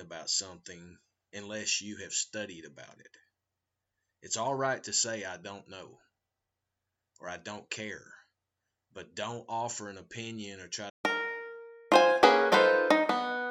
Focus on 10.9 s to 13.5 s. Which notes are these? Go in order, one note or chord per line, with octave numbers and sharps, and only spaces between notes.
A#4
F4 C5 G#5
A#3 C#4 G#4 B4
D#4 F4 A4 B4 C5
D#4
B3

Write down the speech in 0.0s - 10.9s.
about something unless you have studied about it. It's all right to say, I don't know or I don't care, but don't offer an opinion or try